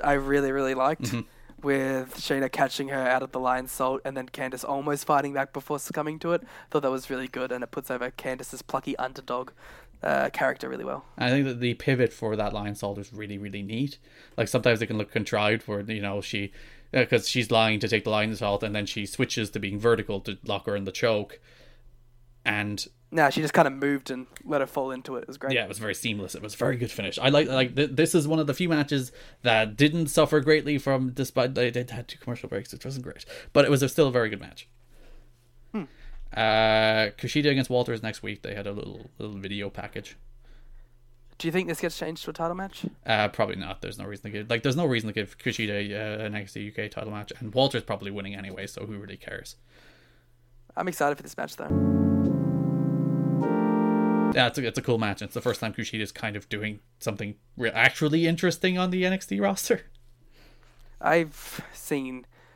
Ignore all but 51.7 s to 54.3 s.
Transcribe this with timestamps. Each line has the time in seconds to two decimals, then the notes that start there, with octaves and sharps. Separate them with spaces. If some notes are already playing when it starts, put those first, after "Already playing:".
Already playing: F#2 D3 F3 A3 C#4
52.26 C#3 E3 G3 C4
53.41 F3 A3 D4 G4 A#4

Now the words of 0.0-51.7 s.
I really, really liked Mm-hmm. with Shayna catching her out of the Lionsault, and then Candice almost fighting back before succumbing to it. Thought that was really good, and it puts over Candice's plucky underdog uh, character really well. I think that the pivot for that Lionsault is really, really neat. Like sometimes it can look contrived, where you know she, because she's lying to take the Lionsault, and then she switches to being vertical to lock her in the choke, and Now she just kind of moved and let her fall into it. It was great. yeah, it was very seamless. It was a very good finish. I like like th- this is one of the few matches that didn't suffer greatly from despite they did had two commercial breaks, which wasn't great, but it was a, still a very good match. Uh, Kushida against Walters next week. They had a little little video package. Do you think this gets changed to a title match? Uh, probably not. There's no reason to give like there's no reason to give Kushida uh, an NXT UK title match, and Walter's probably winning anyway, so who really cares? I'm excited for this match though.